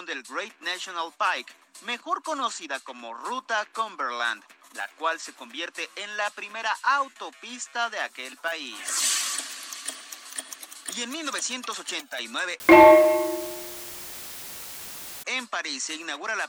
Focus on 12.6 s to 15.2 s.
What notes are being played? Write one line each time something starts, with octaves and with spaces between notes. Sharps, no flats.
E4 F4 D#5 A5